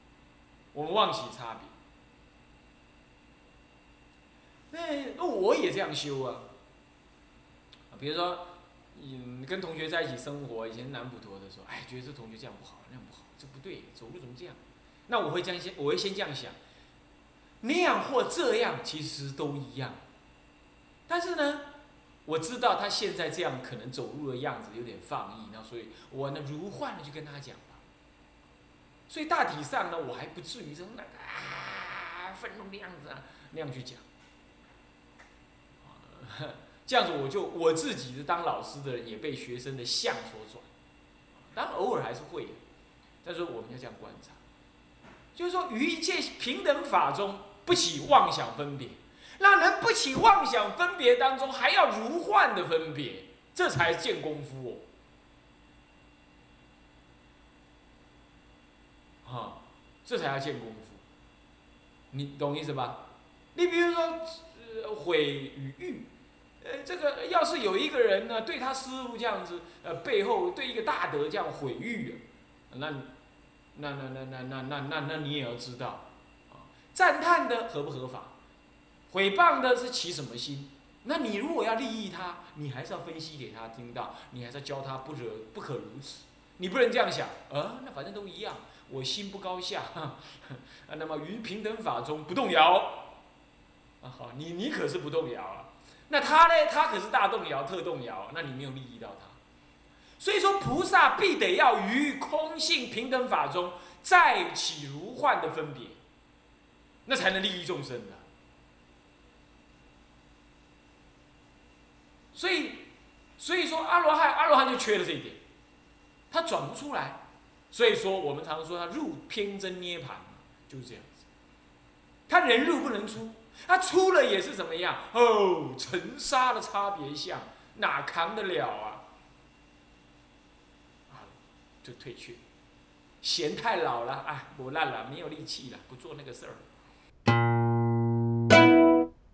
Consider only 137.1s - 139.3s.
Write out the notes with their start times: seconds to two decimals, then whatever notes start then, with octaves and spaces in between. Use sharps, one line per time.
137.28 A#2
138.50 B3 E4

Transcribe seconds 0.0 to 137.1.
我们忘起差别。那那我也这样修啊，比如说，嗯，跟同学在一起生活，以前南普陀的时候，哎，觉得这同学这样不好，那样不好，这不对，走路怎么这样？那我会这样先，我会先这样想，那样或这样其实都一样。但是呢，我知道他现在这样可能走路的样子有点放逸，那所以我呢如幻的去跟他讲吧。所以大体上呢，我还不至于说那个啊愤怒的样子啊那样去讲。这样子，我就我自己是当老师的人，也被学生的相所转，当然偶尔还是会的，但是我们要这样观察，就是说于一切平等法中不起妄想分别，让人不起妄想分别当中还要如幻的分别，这才见功夫哦，啊，这才要见功夫，你懂意思吧？你比如说，呃，毁与誉。呃，这个要是有一个人呢，对他师傅这样子，呃，背后对一个大德这样毁誉，那，那那那那那那那那你也要知道，啊，赞叹的合不合法，诽谤的是起什么心？那你如果要利益他，你还是要分析给他听到，你还是要教他不惹不可如此，你不能这样想，呃，那反正都一样，我心不高下， 啊，那么于平等法中不动摇，啊好，你你可是不动摇啊。那他呢？他可是大动摇、特动摇，那你没有利益到他。所以说，菩萨必得要于空性平等法中再起如幻的分别，那才能利益众生的。所以，所以说阿罗汉，阿罗汉就缺了这一点，他转不出来。所以说，我们常说他入偏真涅盘，就是这样子。他人入不能出。他出了也是怎么样？哦，尘沙的差别相，哪扛得了啊？啊，就退去，嫌太老了啊，不烂了，没有力气了，不做那个事儿。